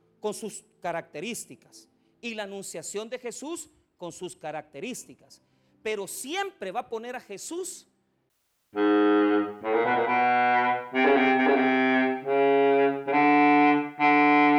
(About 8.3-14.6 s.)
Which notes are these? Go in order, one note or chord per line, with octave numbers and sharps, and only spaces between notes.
G#2
A2
A#2
B2
A#2
B2
C3
C#3
C3
C3
C#3
C3
C#3
C#3
D3
D3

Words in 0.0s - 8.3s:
con sus características y la anunciación de Jesús con sus características. Pero siempre va a poner a Jesús